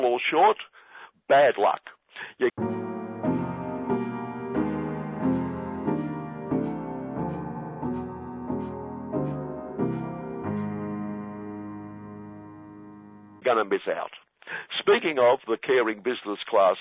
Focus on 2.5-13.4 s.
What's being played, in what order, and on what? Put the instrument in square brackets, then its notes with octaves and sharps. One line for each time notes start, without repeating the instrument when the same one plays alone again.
[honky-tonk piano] A2 F#3 A#3
E2 C3 F3 A#3 D#4
B2 G3 A#3
D#2 D#3 G#3 B3
F2 C3 F3 G#3
D#3 G3 A#3 D4
C2 C3 E3 A3 D4
D#2 D3 F3
E2 B2 F#3
E2 B2 G#3 C#4
D2 D3 G3 C4 D#4
C2 C3 E3 G3 A#3
G#2 D#3 G#3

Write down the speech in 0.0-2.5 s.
or short, bad luck. You're